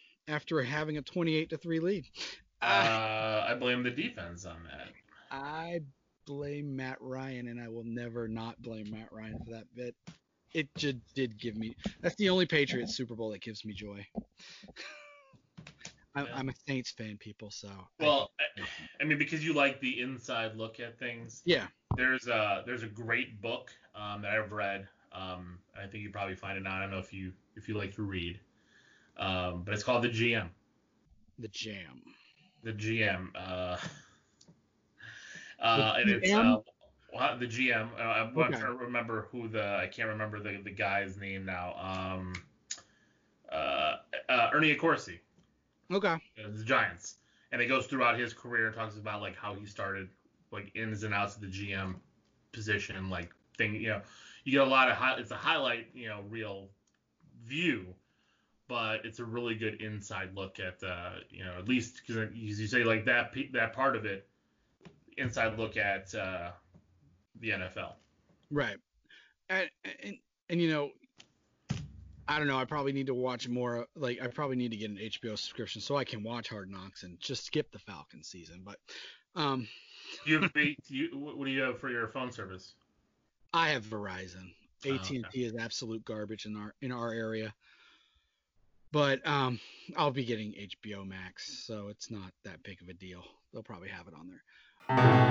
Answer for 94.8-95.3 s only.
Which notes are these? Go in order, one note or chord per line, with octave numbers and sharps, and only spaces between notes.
C3
B2
A2
B2